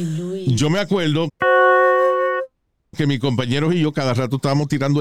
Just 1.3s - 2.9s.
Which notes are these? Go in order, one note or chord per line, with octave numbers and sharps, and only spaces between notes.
F#4 C5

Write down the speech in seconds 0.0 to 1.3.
Luis. Yo me acuerdo